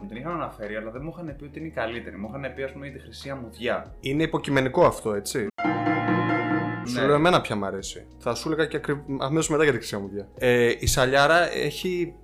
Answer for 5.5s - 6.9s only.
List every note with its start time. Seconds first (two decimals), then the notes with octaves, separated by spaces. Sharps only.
5.58 F5
5.64 A#1 G5
5.86 A#1 F5
6.08 A#1
6.29 A#1 F5
6.51 A#1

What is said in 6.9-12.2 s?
Σου Ναι. λέω εμένα πια μ' αρέσει. Θα σου έλεγα και αμέσως μετά για τη Χρυσή Αμμουδιά. Ε, η Σαλιάρα έχει...